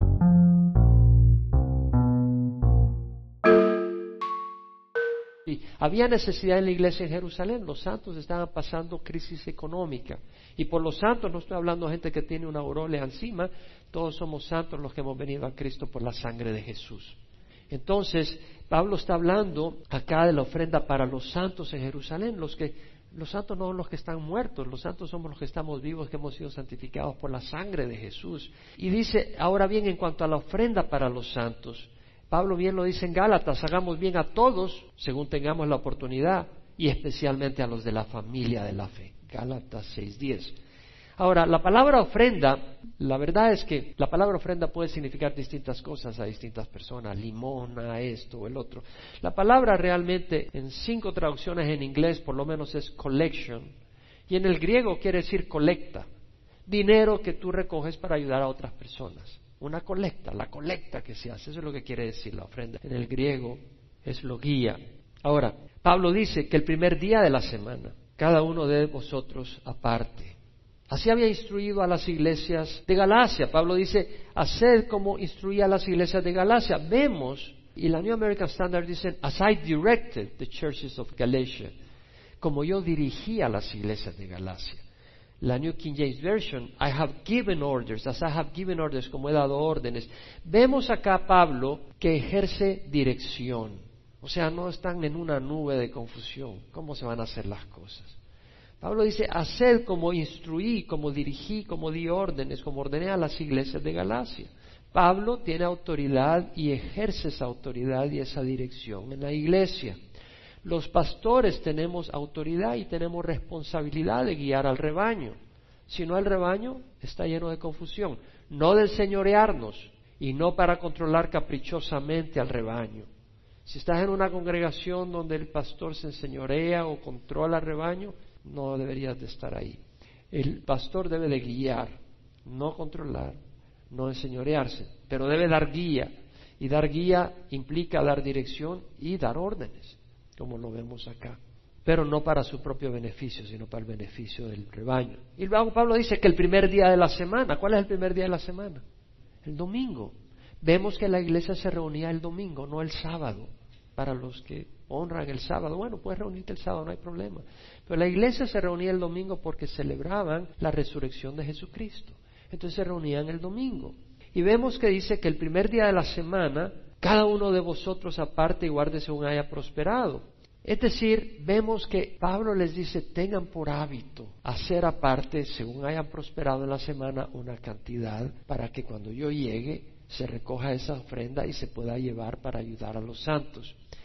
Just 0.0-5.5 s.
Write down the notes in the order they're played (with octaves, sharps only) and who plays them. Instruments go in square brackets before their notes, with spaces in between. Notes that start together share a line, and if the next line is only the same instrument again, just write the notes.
[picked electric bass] F#1
F3
A#1
C2
B2
A#1
[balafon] G3 A#3 F4 A4
C#6
A#4